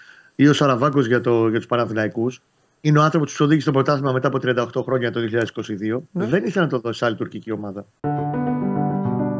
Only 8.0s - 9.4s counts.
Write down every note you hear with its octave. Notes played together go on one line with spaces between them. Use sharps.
D3
D3
B3
B3
G3
D3
G3
B2
D4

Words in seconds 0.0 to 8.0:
ή ο Σαραβάκο για, το, για τους Παναθηναϊκούς Είναι ο άνθρωπος που τους οδήγησε στο πρωτάθλημα μετά από 38 χρόνια το 2022. Ναι. Δεν ήθελε να το δώσει σε άλλη τουρκική ομάδα.